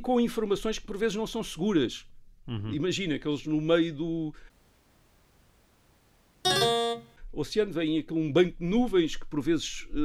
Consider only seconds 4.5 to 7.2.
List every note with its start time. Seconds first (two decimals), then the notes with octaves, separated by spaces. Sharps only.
6.45 F#4
6.50 C#4
6.56 G4
6.61 A#3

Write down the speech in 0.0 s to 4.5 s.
com informações que por vezes não são seguras. Imagina que eles no meio do